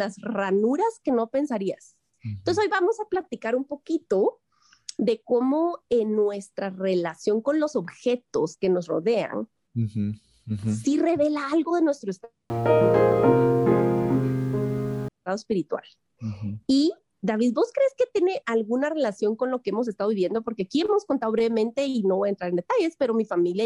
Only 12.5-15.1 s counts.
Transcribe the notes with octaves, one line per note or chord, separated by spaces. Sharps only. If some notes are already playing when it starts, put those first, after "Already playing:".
Already playing: A#2
A#4 D#5
F3 G#3
G#4 C5
G#4
C3 F4 A#4
F3 G#3 G#4
C3
G#3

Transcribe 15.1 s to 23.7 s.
espiritual. Y David, ¿vos crees que tiene alguna relación con lo que hemos estado viviendo? Porque aquí hemos contado brevemente y no voy a entrar en detalles, pero mi familia